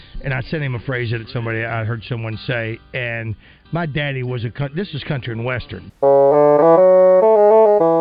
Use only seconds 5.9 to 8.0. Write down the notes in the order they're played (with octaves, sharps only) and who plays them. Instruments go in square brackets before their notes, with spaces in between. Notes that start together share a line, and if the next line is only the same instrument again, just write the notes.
[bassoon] C#3
D3
D3
E3
F#3
A3
G#3
A3
G#3
E3